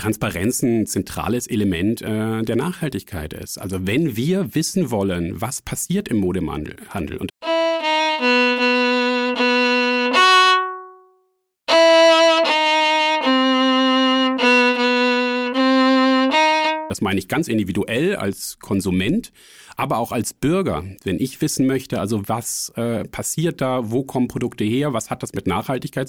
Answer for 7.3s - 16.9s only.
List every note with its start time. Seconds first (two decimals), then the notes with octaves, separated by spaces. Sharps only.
7.43 E4
7.82 D#4
8.21 B3
8.59 B3
9.36 B3
10.13 F#4
11.68 E4
12.45 D#4
13.22 C4
14.38 B3
14.77 B3
15.54 C4
16.31 D#4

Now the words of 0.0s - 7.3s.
Transparenz ein zentrales Element äh, der Nachhaltigkeit ist. Also wenn wir wissen wollen, was passiert im Modehandel, und